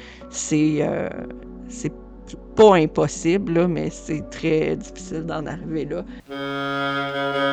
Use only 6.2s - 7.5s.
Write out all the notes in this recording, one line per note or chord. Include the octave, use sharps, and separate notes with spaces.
C#3
C#3
C#3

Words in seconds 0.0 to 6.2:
c'est euh, c'est pas impossible, mais c'est très difficile d'en arriver là